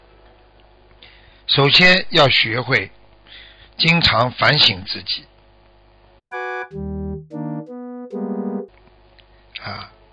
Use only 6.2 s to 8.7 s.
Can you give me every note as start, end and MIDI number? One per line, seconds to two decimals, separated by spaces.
6.32 6.62 66
6.32 6.62 71
6.32 6.62 78
6.32 6.62 80
6.32 6.62 86
6.73 7.13 39
6.73 7.13 55
7.32 7.59 51
7.32 7.59 58
7.32 7.59 62
7.68 8.04 59
8.12 8.59 55
8.12 8.59 56
8.12 8.59 58
8.12 8.59 59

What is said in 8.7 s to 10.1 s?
啊，